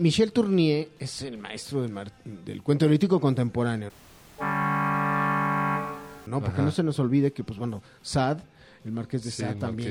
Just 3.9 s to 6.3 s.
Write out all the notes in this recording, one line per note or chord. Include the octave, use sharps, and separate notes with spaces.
D3 G3 C#4